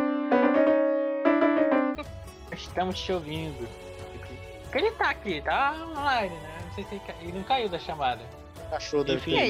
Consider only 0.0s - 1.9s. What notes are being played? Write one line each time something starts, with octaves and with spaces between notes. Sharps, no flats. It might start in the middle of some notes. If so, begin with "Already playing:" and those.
Already playing: C4 D4
B3 C#4
C4 D4
C#4 D#4
C#4 D#4
D4 E4
D4 E4
C#4 D#4
C4 D4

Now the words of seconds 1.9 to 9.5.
Estamos te ouvindo. Ele tá aqui, tá online, né? Não sei se ele, ele não caiu da chamada. O cachorro deve Enfim,